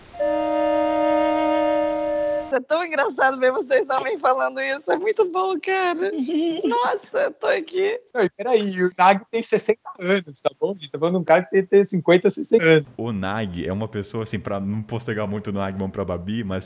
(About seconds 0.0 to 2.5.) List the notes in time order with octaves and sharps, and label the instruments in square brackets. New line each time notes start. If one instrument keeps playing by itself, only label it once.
[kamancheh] D#4 F5 [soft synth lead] D5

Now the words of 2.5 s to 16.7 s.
É tão engraçado ver vocês homens falando isso. É muito bom, cara. Nossa, eu tô aqui. Não, peraí, o Nag tem 60 anos, tá bom? A gente tá falando de um cara que tem, tem 50, 60 anos. O Nag é uma pessoa, assim, pra não postergar muito o Nagman pra Babi, mas